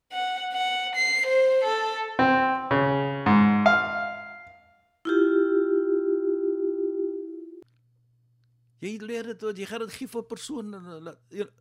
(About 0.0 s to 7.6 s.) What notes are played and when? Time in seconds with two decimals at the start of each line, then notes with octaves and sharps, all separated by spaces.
0.12 F#5
0.53 F#5
0.96 C7
1.27 C5
1.64 A4
2.19 C4
2.71 C#3
3.26 G#2
3.66 F5
5.05 E4 F4 G4